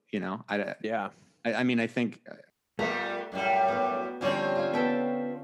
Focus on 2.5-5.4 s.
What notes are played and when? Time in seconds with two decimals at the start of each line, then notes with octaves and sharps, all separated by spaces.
2.79 A#2 G3 A3 B3 A#5
3.32 F#2 A2 G3
3.68 B3 F#4
4.21 D3 F3 G3 C4 C#4 C#5
4.55 F4 G#5
4.74 B3 A4 G5 A5